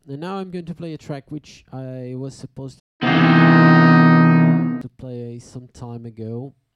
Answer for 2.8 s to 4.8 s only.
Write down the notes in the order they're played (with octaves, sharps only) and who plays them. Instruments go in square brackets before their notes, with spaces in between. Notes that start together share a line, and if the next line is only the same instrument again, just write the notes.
[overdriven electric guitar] C3 E3 [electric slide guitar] B3 F5 [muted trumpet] D#4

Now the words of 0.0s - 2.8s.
uh, now I'm going to play a track which I was supposed